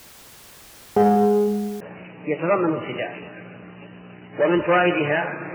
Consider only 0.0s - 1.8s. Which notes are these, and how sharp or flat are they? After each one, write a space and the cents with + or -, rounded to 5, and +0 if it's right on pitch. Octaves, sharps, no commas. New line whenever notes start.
G#3 -5 G#4 +0 F#5 -40